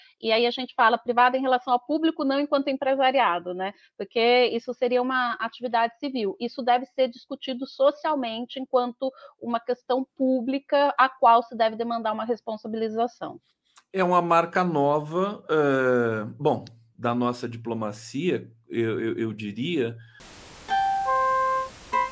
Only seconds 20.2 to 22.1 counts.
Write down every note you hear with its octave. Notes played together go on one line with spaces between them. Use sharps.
G5 A5
C5
C5 B5